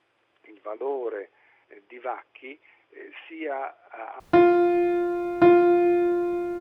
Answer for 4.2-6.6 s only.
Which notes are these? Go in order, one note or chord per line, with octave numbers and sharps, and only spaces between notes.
F4
F4